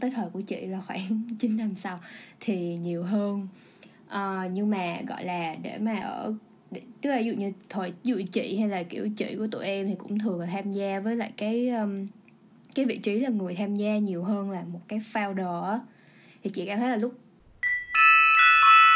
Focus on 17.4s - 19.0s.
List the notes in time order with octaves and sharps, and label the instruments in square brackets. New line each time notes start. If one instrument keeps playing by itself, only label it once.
[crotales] B6
E6 A6 D#7 E7
F#6 B6 D#7
C#6 E6 E7